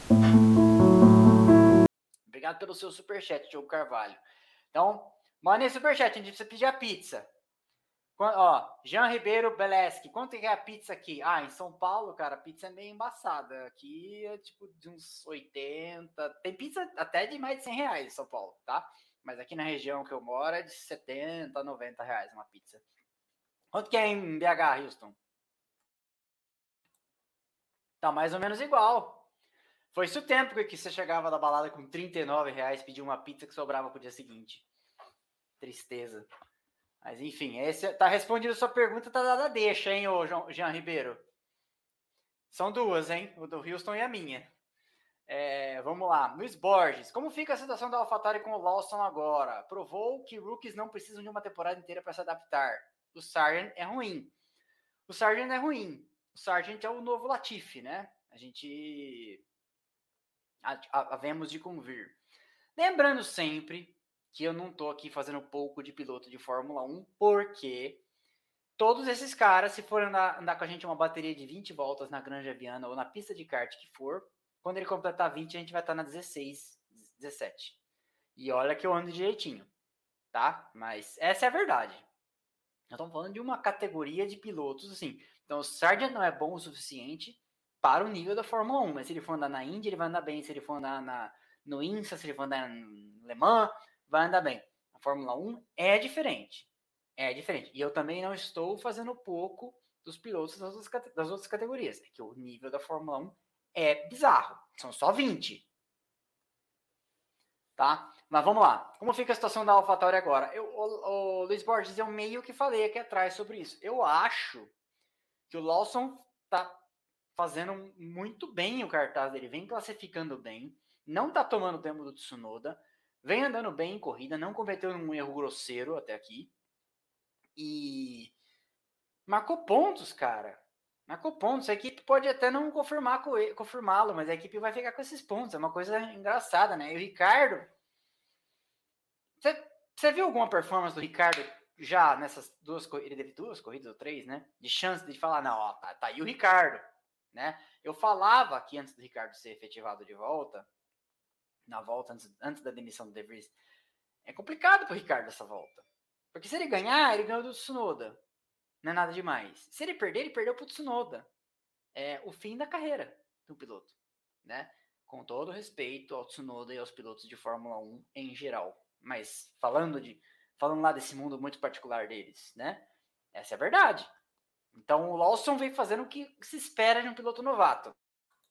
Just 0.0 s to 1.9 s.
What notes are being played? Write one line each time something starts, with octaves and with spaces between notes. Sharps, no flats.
A2
A3
E4
F#3
A2
A3
E4
F#3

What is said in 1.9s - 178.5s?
Obrigado pelo seu superchat, Diogo Carvalho. Então, manda superchat, a gente precisa pedir a pizza. Ó, Jean Ribeiro Beleski, quanto é a pizza aqui? Ah, em São Paulo, cara, a pizza é meio embaçada. Aqui é tipo de uns 80. Tem pizza até de mais de 100 reais em São Paulo, tá? Mas aqui na região que eu moro é de 70, 90 reais uma pizza. Quanto que é em BH, Houston? Tá mais ou menos igual. Foi isso o tempo que você chegava da balada com 39 reais, pedia uma pizza que sobrava pro dia seguinte. Tristeza. Mas enfim, esse tá respondendo a sua pergunta, tá dada deixa, hein, ô Jean Ribeiro? São duas, hein? O do Houston e a minha. É, vamos lá. Luiz Borges, como fica a situação da AlphaTauri com o Lawson agora? Provou que rookies não precisam de uma temporada inteira para se adaptar. O Sargent é ruim. O Sargent é ruim. O Sargent é o novo Latifi, né? A gente havemos de convir. Lembrando sempre que eu não estou aqui fazendo pouco de piloto de Fórmula 1, porque todos esses caras, se forem andar, andar, com a gente uma bateria de 20 voltas na Granja Viana ou na pista de kart que for, quando ele completar 20, a gente vai estar na 16, 17. E olha que eu ando direitinho, tá? Mas essa é a verdade. Nós estamos falando de uma categoria de pilotos, assim. Então, o Sargent não é bom o suficiente para o nível da Fórmula 1, mas se ele for andar na Indy, ele vai andar bem. Se ele for andar na, no INSA, se ele for andar no Le Mans, vai andar bem. A Fórmula 1 é diferente. É diferente. E eu também não estou fazendo pouco dos pilotos das outras, das outras categorias. É que o nível da Fórmula 1 é bizarro. São só 20. Tá? Mas vamos lá. Como fica a situação da AlphaTauri agora? Eu, o, o Luiz Borges, eu meio que falei aqui atrás sobre isso. Eu acho que o Lawson tá fazendo muito bem o cartaz dele, vem classificando bem, não tá tomando tempo do Tsunoda, Vem andando bem em corrida, não cometeu um erro grosseiro até aqui. E marcou pontos, cara. Marcou pontos. A equipe pode até não confirmar confirmá-lo, mas a equipe vai ficar com esses pontos. É uma coisa engraçada, né? E o Ricardo. Você viu alguma performance do Ricardo já nessas duas corridas? Ele teve duas corridas ou três, né? De chance de falar, não, ó, tá, tá aí o Ricardo, né? Eu falava aqui antes do Ricardo ser efetivado de volta na volta antes, antes da demissão do De Vries. É complicado para o Ricardo essa volta. Porque se ele ganhar, ele ganhou do Tsunoda. não é nada demais. Se ele perder, ele perdeu para o Tsunoda. É o fim da carreira do piloto, né? Com todo respeito ao Tsunoda e aos pilotos de Fórmula 1 em geral. Mas falando de falando lá desse mundo muito particular deles, né? Essa é a verdade. Então o Lawson vem fazendo o que se espera de um piloto novato.